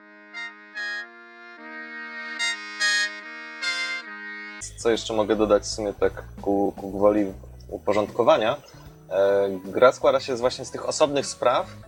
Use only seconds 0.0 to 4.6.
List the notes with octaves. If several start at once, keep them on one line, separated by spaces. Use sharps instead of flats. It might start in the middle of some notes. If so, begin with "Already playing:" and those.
Already playing: G#3 D#4
F5 A#5
A#3 F4 D#5 G#5
A#3 D#4
G#3 D#4 F5 A#5
D#5 G#5
A#3 D#4
C5 F5
G#3 D#4